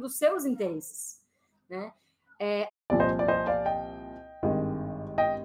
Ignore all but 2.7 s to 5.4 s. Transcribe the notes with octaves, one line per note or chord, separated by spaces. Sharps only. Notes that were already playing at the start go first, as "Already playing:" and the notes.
C2 A#2 F3 D5
C5 D#5
D5
C5 D#5
D5 F5
D#5 G5
G#1 G2 D#3 G#3
D#5 G5